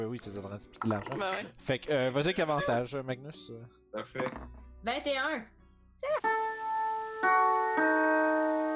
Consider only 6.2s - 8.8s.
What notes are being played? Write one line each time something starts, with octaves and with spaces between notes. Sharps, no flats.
A4
F#4
D#4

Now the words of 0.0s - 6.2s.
oui, t'es en train de splitter l'argent. Ben ouais. Fait que, euh, vas-y avec avantage, Magnus. euh. Parfait. 21.